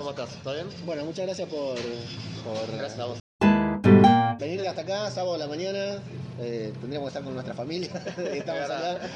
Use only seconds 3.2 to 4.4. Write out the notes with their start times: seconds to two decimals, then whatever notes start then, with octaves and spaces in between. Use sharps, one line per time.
3.41 D#2 G#3 A#3 E4 B4 A5
3.84 G#2 B2 D#3 G3 A3
4.04 A#2 A#3 G5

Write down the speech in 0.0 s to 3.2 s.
¿Cómo estás? ¿Todo bien? Bueno, muchas gracias por, por Gracias a vos.